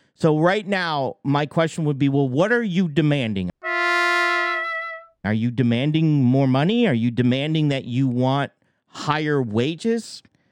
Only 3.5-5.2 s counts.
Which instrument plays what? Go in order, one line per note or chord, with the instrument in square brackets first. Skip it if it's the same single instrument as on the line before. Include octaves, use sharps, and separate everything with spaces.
[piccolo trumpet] F4 [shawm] E5